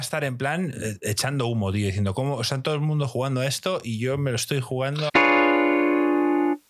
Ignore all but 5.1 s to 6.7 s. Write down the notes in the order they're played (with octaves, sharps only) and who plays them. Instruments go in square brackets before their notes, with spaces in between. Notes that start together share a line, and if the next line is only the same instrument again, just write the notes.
[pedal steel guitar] D4 F4 G#4 B4 C#5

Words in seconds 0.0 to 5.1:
estar en plan eh, echando humo, tío, diciendo, ¿cómo sea, todo el mundo jugando a esto y yo me lo estoy jugando